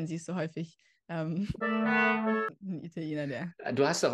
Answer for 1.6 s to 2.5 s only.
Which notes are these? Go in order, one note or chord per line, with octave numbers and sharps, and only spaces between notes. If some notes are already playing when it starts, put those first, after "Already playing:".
A3 A#4 D5 E5
D#3 B3
A4 C#5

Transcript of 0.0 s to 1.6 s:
siehst du häufig ähm,